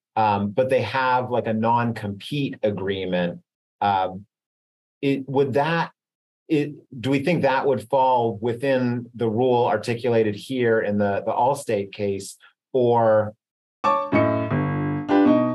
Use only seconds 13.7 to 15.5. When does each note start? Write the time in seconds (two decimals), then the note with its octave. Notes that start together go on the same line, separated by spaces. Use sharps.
13.84 C#5 A5 C#6 D6
14.12 F#2 A2 D#5 C#7
14.51 G1
15.09 D4 F4 G4 B4
15.25 B2 D#4